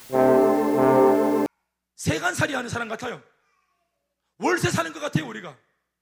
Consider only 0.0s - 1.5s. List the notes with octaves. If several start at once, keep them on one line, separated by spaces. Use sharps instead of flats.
C3 A3 D4 A4 C5
C3